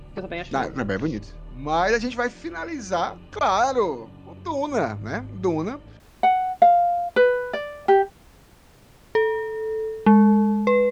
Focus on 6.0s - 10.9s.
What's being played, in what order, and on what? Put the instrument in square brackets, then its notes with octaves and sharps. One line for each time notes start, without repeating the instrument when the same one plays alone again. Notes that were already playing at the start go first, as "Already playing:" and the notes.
[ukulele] F#5
F5
B4
D5
G4
[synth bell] A4
G#3
B4